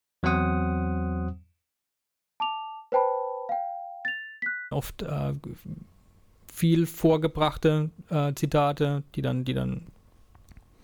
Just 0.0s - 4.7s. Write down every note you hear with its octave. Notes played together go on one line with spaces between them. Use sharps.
E2 F#3 C4 C5 F#5 D#6
A5 D6 F7
B4 C5 G5 A5 B5
F5 G5
A6 F7
F#6 B6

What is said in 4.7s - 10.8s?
oft äh, viel vorgebrachte äh, Zitate, die dann, die dann